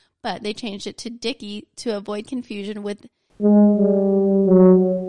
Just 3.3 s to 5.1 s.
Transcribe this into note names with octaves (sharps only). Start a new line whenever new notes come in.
G#3
G3
F#3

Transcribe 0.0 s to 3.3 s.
but they changed it to Dickie to avoid confusion with